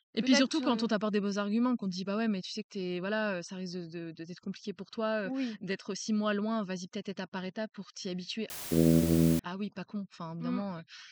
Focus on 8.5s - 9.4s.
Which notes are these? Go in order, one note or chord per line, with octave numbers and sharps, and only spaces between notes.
E2
E2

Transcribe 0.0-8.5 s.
Et puis surtout, quand on t'apporte des beaux arguments, qu'on te dit, bah ouais, mais tu sais que t'es, voilà, ça risque de, d'être compliqué pour toi, d'être six mois loin, vas-y peut-être étape par étape pour t'y habituer.